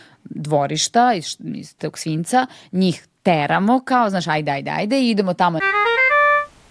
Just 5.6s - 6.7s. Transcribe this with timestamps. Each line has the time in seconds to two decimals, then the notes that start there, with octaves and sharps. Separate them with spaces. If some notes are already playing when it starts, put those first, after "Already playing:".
5.61 G4
5.73 G#4
5.85 A#4
5.97 C5
6.10 D5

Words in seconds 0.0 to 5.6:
dvorišta, iz, iz tog svinca, njih teramo kao, znaš, ajde, ajde, ajde i idemo tamo